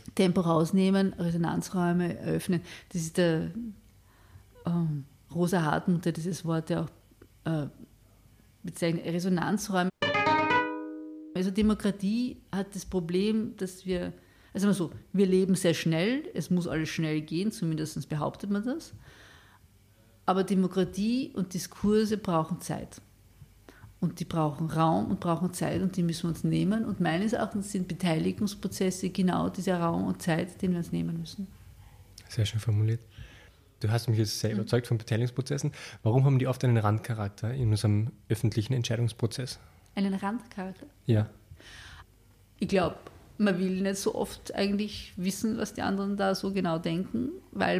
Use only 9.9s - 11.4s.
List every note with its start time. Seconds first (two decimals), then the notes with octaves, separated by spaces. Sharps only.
10.02 D5
10.14 G#4
10.26 D#4
10.38 D#4
10.50 B4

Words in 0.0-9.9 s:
Tempo rausnehmen, Resonanzräume eröffnen. Das ist der ähm, Rosa Hartmut, der dieses Wort ja auch äh, bezeichnet. Resonanzräume.